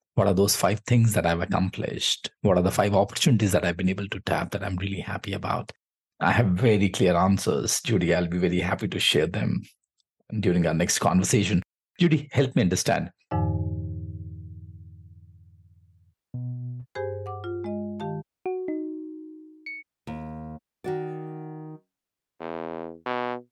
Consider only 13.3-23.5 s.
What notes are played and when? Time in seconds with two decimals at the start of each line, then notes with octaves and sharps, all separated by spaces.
13.31 F2 G#2 D3 E3 G#5
16.34 B2
16.95 G2 G4 G#4 C5 G#5
17.26 F#5 D6
17.44 F4
17.64 G#3 D#5
18.00 D#3 G4 F5 A5
18.46 F#4
18.68 D#4
19.66 C#7
20.07 D#2
20.84 D#3 F#4 D5
22.40 E2
23.06 B2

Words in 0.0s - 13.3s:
What are those five things that i've accomplished? What are the five opportunities that i've been able to tap that i'm really happy about? I have very clear answers judy. I'll be very happy to share them during our next conversation. Judy help me understand